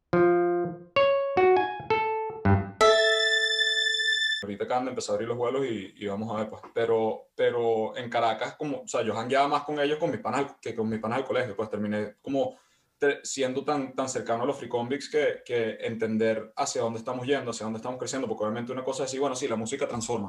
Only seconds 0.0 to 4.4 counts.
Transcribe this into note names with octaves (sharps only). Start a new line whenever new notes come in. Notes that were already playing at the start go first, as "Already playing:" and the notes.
F3
C#5
F#4
G#5
A4
G2
A4 E5 A6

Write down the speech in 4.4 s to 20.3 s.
Ahorita acaban de empezar a abrir los vuelos y, y, vamos a ver, pues. Pero, pero en Caracas, como, o sea, yo jangueaba más con ellos con mis panas, que con mis panas del colegio. Pues terminé como siendo tan, tan cercano a los free convicts que, que, entender hacia dónde estamos yendo, hacia dónde estamos creciendo, porque obviamente una cosa es decir, bueno, sí, la música transforma,